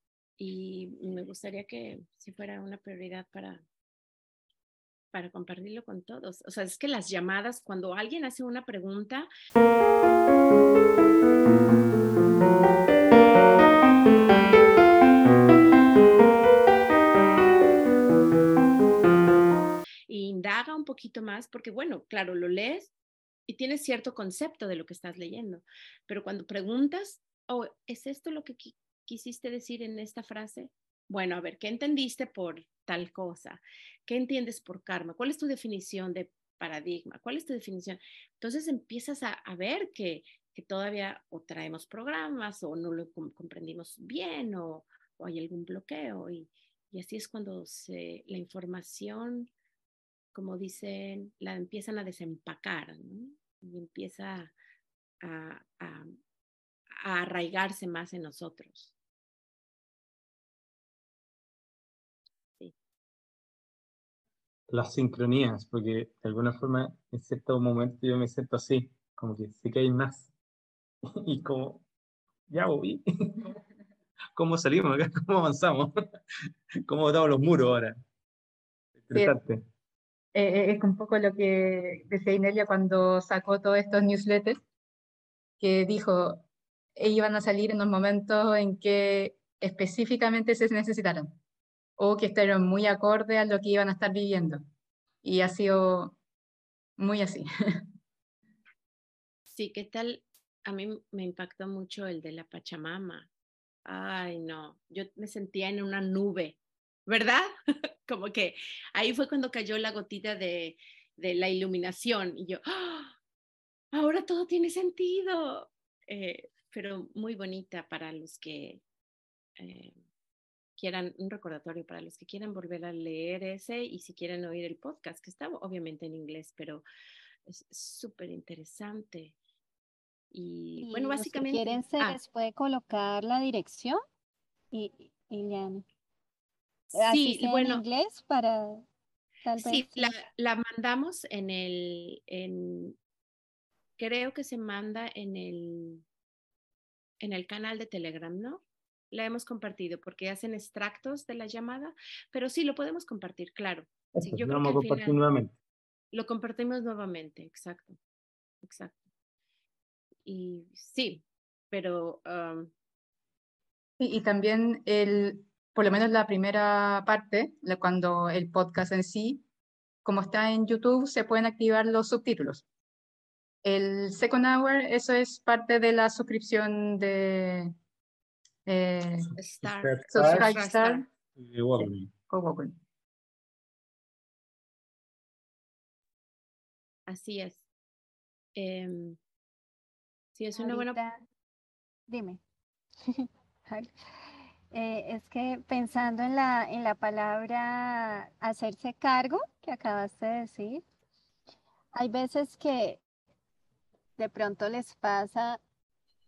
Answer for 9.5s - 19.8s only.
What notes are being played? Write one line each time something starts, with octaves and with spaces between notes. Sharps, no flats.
A#3
G#4
F4
C#4
G#3
A4
E4
B3
A#2
A#2
A3
F3
F#3
G4
D4
A#3
F#3
D#4
C4
A3
G3
A4
F4
C4
B2
E4
C4
G#3
A#3
B4
G4
D#4
G3
F#4
D4
B3
E3
E3
C4
G#3
F3
F3
D#4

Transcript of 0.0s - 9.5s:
y me gustaría que si fuera una prioridad para, para compartirlo con todos. O sea, es que las llamadas, cuando alguien hace una pregunta